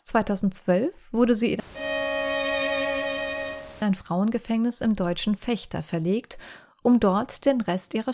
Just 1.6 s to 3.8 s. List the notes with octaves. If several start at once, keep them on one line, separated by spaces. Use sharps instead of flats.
C#4 D#5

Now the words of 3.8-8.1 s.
ein Frauengefängnis im deutschen Fechter verlegt, um dort den Rest ihrer